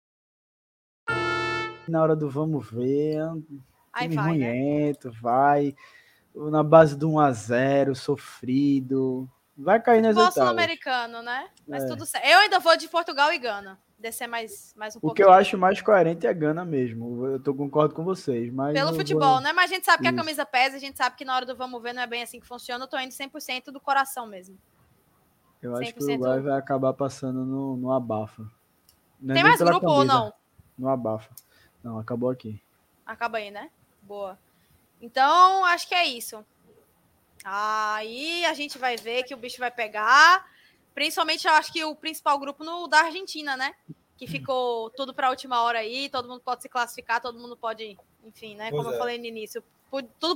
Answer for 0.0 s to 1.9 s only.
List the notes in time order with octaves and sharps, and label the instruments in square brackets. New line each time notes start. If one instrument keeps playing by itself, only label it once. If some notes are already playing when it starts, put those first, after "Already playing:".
[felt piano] E1 E3 F4 [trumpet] A4 [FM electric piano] F6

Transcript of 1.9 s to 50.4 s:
na hora do vamos ver, é um time Aí vai, né? vai. Na base do 1x0, sofrido. Vai cair nas oitavas. sul-americano, né? Mas é. tudo certo. Eu ainda vou de Portugal e Gana. Descer mais, mais um pouco. O que eu acho mais coerente é Gana mesmo. Eu tô concordo com vocês. Mas Pelo futebol, vou... né? Mas a gente sabe que Isso. a camisa pesa, a gente sabe que na hora do vamos ver não é bem assim que funciona. Eu tô indo 100% do coração mesmo. Eu acho que o Uruguai vai acabar passando no, no abafa. Não é Tem mais grupo camisa, ou não? No abafa. Não, acabou aqui. Acaba aí, né? Boa. Então, acho que é isso. Aí a gente vai ver que o bicho vai pegar. Principalmente, eu acho que o principal grupo no da Argentina, né? Que ficou tudo para a última hora aí, todo mundo pode se classificar, todo mundo pode, enfim, né? Como é. eu falei no início, tudo